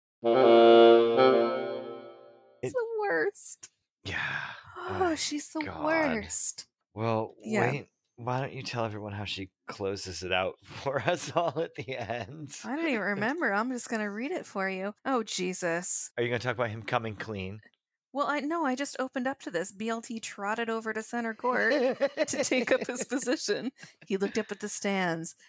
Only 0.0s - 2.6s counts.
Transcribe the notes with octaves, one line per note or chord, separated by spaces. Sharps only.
A#2
C3
A#2
C3
A#2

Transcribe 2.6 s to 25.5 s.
It- the worst. Yeah. Oh, Oh, she's the God. worst. Well, Yeah. wait. Why don't you tell everyone how she closes it out for us all at the end? I don't even remember. I'm just gonna read it for you. Oh Jesus. Are you going to talk about him coming clean? Well, I no, I just opened up to this. BLT trotted over to center court to take up his position. He looked up at the stands,